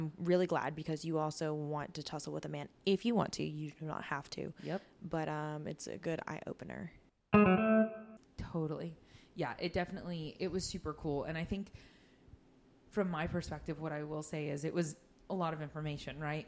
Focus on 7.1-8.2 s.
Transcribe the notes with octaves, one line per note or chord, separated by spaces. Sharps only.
G#3
F#3
A3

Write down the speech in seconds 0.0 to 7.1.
I'm really glad because you also want to tussle with a man if you want to. You do not have to, yep but um, it's a good eye opener.